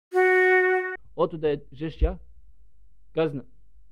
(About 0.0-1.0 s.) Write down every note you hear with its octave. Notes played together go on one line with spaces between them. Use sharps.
F#4